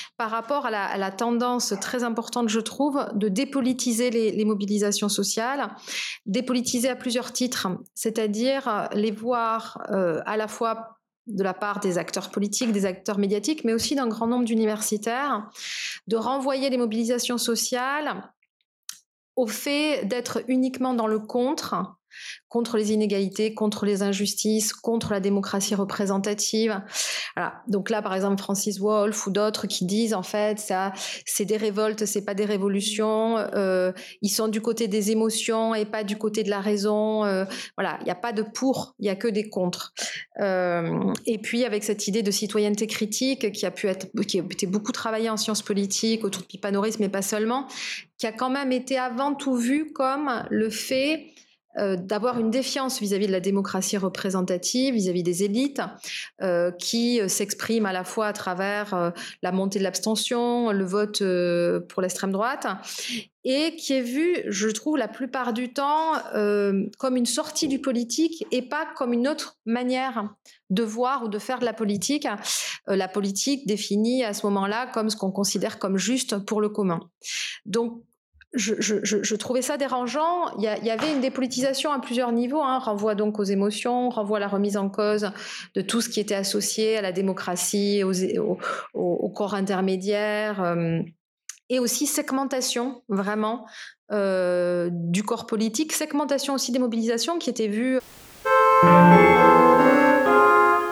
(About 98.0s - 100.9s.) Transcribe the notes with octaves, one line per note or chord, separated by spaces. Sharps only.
A4 C5
F3 D4
E2 G#4 A4 C#6
E3 B3 C5
C4 D4 C#5
F4 G#4